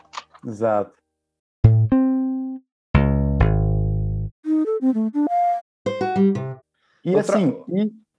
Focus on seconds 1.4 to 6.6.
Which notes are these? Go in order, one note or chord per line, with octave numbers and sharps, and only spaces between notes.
A2
C4
C#2
G#1
D#4
A4
C4
A3
D4
F5
C5
F#4
G3
C3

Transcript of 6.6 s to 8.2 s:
E Outra... assim, e,